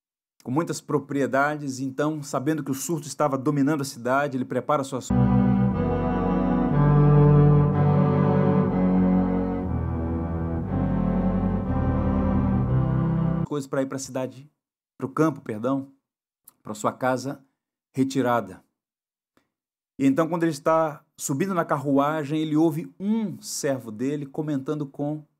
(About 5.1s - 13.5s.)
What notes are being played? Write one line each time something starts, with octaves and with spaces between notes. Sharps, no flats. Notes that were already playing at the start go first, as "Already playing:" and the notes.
Already playing: C2 B2 G3 B3
F#1 F#2 E3 B3
G1 F#2 D3
G2 D3 F#3 B3
F#1 F#2 F#3
F#1 E2 B2
G1 G2 F#3 A3 C4
F#1 E2 B2 G3 C4
C2 C3 E3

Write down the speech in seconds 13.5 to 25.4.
coisas para ir para a cidade, para o campo, perdão, para sua casa retirada. E então, quando ele está subindo na carruagem, ele ouve um servo dele comentando com